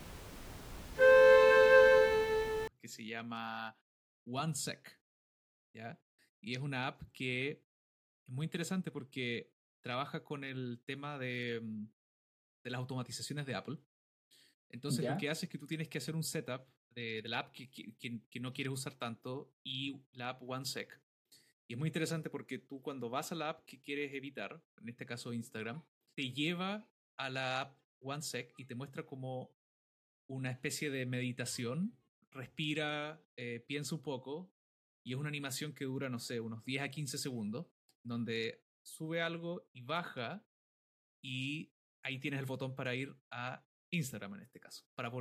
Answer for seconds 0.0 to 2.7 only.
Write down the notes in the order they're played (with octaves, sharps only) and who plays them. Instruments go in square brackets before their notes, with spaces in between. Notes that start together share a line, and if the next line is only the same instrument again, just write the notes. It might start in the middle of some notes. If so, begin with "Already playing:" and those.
[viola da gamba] A4 [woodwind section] C5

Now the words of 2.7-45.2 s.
que se llama OneSec. ¿ya? Y es una app que es muy interesante porque trabaja con el tema de, mm, de las automatizaciones de Apple. Entonces lo que hace es que tú tienes que hacer un setup de, de la app que, que, que, no quieres usar tanto y la app OneSec. Y es muy interesante porque tú cuando vas a la app que quieres evitar, en este caso Instagram, te lleva a la app OneSec y te muestra como una especie de meditación. Respira, eh, piensa un poco y es una animación que dura, no sé, unos 10 a 15 segundos, donde sube algo y baja y ahí tienes el botón para ir a Instagram en este caso, para,